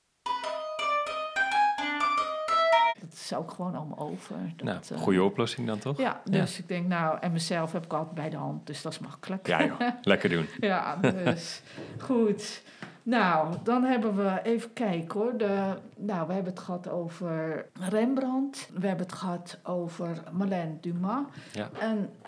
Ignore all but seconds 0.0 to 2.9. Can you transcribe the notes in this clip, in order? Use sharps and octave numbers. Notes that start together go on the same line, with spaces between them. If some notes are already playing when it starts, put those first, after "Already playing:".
B4
D#5
D5
D#5
G5
G#5
D4
D6
D#5
E5
A#4